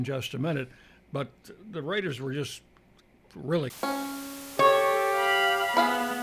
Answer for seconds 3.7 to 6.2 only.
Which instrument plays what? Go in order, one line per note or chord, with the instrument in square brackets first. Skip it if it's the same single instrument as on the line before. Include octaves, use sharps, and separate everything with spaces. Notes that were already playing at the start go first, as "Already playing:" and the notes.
[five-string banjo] C#4
[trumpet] G4 [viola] A4 [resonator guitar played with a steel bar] C#5
[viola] F5 B5
[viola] B3 [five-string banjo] G#4 F5 B5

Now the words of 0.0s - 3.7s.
just a minute. But the Raiders were just really